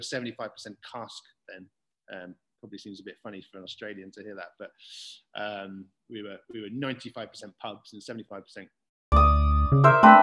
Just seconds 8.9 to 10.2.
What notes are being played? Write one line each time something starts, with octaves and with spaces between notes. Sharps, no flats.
D2 D5 D#6
C#3
A#4 C5 E5
A3 C4 D4 B4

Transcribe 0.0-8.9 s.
seventy five percent cask then. Um, probably seems a bit funny for an Australian to hear that, but um, we were we were 95% pubs and 75%